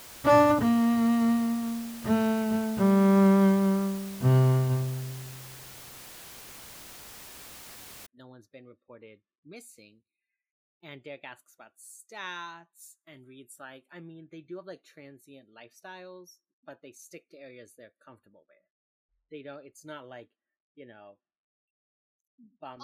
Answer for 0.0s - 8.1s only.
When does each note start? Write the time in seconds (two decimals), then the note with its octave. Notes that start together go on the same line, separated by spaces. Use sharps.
0.25 D4
0.61 A#3
2.05 A3
2.78 G3
4.22 C3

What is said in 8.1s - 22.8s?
no one's been reported missing. And Derek asks about stats, and Reid's like, I mean, they do have like transient lifestyles, but they stick to areas they're comfortable with. They don't, it's not like, you know, bums